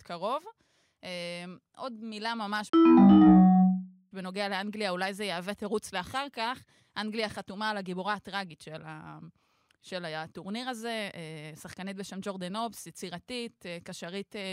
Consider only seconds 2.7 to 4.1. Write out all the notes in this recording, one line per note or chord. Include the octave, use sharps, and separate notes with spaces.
E4
B3
G3
D#4
F#3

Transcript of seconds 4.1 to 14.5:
בנוגע לאנגליה, אולי זה יהווה תירוץ לאחר כך. אנגליה חתומה על הגיבורה הטראגית של, ה... של הטורניר הזה, אה, שחקנית בשם ג'ורדן אובס, יצירתית, אה, קשרית